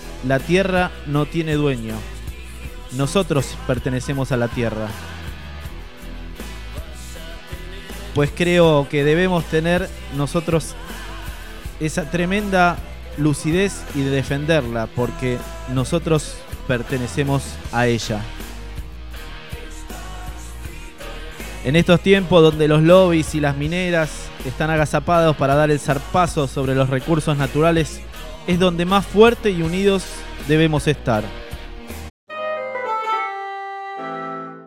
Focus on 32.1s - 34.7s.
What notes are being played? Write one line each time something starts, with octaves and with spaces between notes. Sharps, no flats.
A2 G3 C4 D#5
C5
B4
A4
A4
G4
E3 A3 C4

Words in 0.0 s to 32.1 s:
la tierra no tiene dueño. Nosotros pertenecemos a la tierra. Pues creo que debemos tener nosotros esa tremenda lucidez y de defenderla, porque nosotros pertenecemos a ella. En estos tiempos donde los lobbies y las mineras están agazapados para dar el zarpazo sobre los recursos naturales, es donde más fuerte y unidos debemos estar.